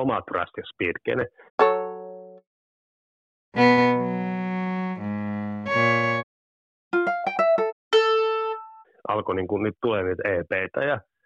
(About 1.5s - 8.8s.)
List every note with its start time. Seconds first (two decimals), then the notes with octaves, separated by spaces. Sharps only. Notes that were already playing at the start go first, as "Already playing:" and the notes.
1.59 F#3 A4 C#5
3.55 B2 B3
3.97 F#3
5.01 G#2
5.68 A#2 C#5
6.93 F4
7.07 F5
7.26 G5
7.39 E5
7.58 A4
7.93 A4